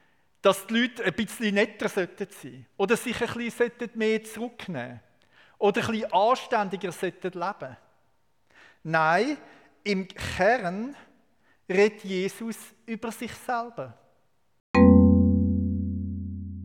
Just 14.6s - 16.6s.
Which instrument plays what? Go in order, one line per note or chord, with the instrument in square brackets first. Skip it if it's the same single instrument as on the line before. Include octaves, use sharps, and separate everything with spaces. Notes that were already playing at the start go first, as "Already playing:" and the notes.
[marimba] F2 G3 A3 A#3 C4 B4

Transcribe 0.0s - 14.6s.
dass die Leute ein bisschen netter sein sollten oder sich ein bisschen mehr zurücknehmen oder ein bisschen anständiger sollten leben. Nein, im Kern redet Jesus über sich selber.